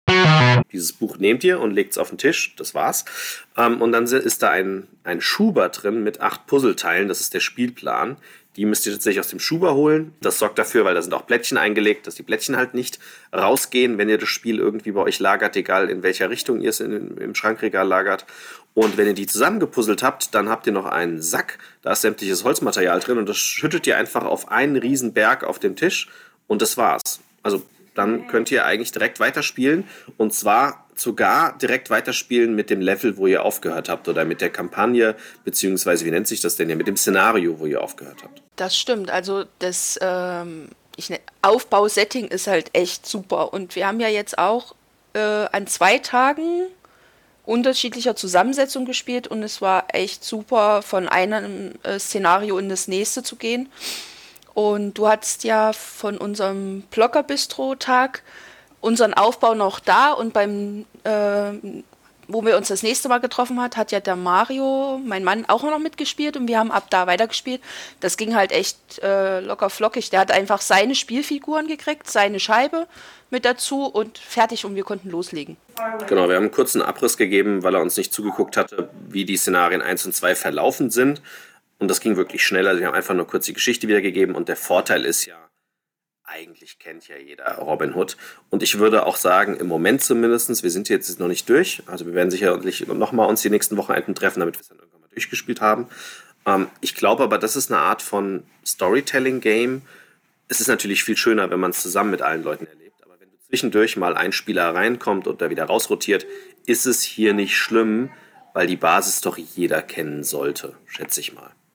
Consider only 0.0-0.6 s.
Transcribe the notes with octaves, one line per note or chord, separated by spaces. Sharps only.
F#3
D#3
B2